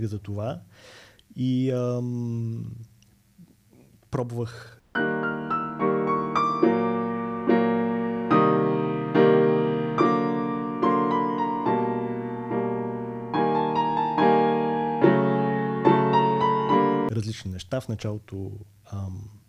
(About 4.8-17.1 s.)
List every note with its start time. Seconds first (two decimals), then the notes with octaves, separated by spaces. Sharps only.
4.95 D#3 G3 A#3 F#6
5.23 F6
5.50 E6
5.79 D#3 G3 A#3 C#6
6.07 C#6
6.35 D6
6.62 A#2 F#3 A#3
7.47 A#2 F#3 A#3
8.31 C3 D#3 G3 A#3 D#6
9.15 C3 D#3 G3 A#3
9.98 D3 F#3 A#3 D6
10.82 D3 F#3 A#3 C6
11.11 B5
11.38 A#5
11.66 B2 G3 A#3 A5
12.50 B2 G3 A#3
13.34 D#3 G3 A#3 G#5
13.55 A5
13.75 A#5
13.97 A5
14.17 D#3 G3 A#3 G#5
15.01 C#3 F#3 A3
15.85 C#3 F#3 A3 A5
16.13 A#5
16.41 B5
16.69 D3 G3 A#3 B5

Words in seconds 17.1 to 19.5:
различни неща. В началото ам,